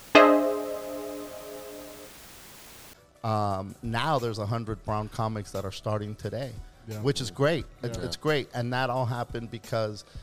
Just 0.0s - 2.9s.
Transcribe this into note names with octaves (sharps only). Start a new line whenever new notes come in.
D4 G#4 C5 D#5 E5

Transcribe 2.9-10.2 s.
Um, now there's a hundred brown comics that are starting today, Yeah. which is great. It's, Yeah. it's great, and that all happened because